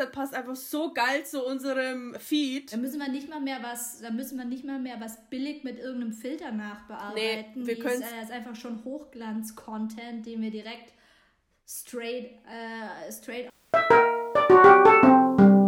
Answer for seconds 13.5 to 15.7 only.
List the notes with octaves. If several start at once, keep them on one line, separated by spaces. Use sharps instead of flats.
E5
A#4
D5
F#4
G4
A4
C4
G3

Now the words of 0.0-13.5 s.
hat, passt einfach so geil zu unserem Feed. Da müssen wir nicht mal mehr was, da müssen wir nicht mal mehr was billig mit irgendeinem Filter nachbearbeiten. Nee, wir Die können's- ist, äh, ist einfach schon Hochglanz-Content, den wir direkt straight, äh, straight